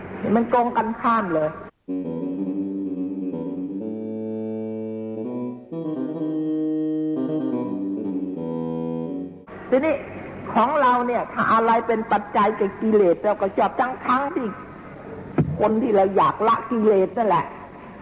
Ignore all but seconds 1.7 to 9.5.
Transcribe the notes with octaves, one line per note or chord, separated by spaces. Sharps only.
F#2
E2
F#2
G2
F#2
G2
F#2
F#2
G2
F#2
E2
F#2
F#2
G2
A2
A2
B2
E3
D#3
C3
D#3
E3
D#3
C3
D#3
C3
B2
G2
A2
G2
F#2
E2
F#2